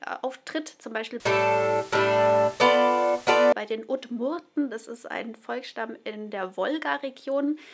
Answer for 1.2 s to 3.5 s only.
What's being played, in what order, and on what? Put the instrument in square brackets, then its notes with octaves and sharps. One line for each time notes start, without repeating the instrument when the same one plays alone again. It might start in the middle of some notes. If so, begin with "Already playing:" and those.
[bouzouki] A2 G3 D4 A4
A2 G3 D4 A4
B3 F4 A4 D5
B3 F4 A4 D5